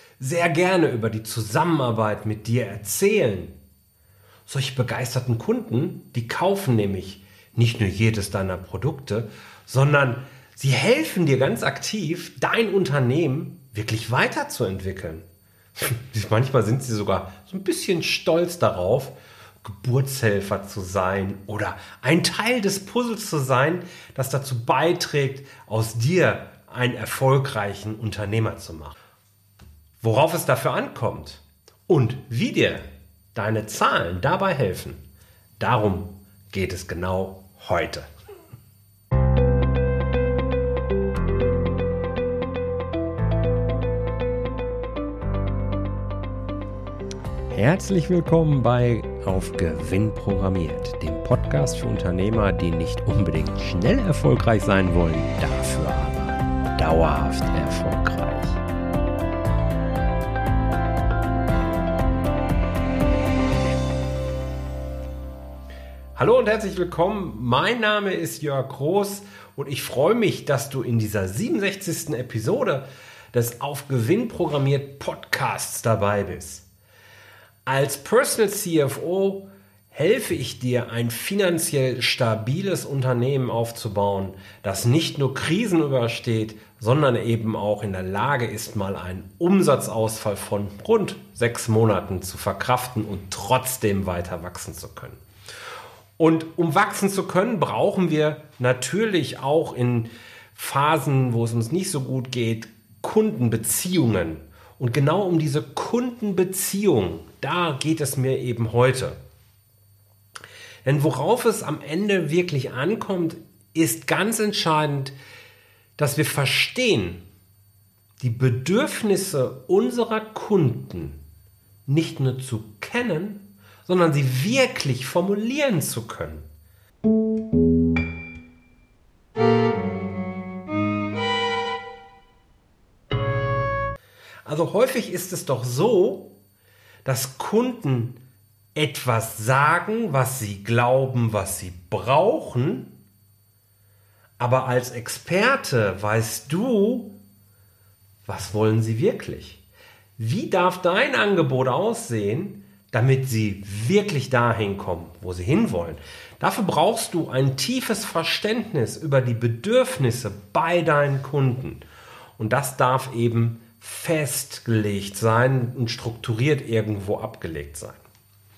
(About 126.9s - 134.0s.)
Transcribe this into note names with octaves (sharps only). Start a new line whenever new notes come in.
A3
E2
D7
A#2 G4 A4 A#4 F5
G2 F#3
F#3
G#2 D#4
A#4 B4 G5 B5
A1 B2 D3 G#4 C#5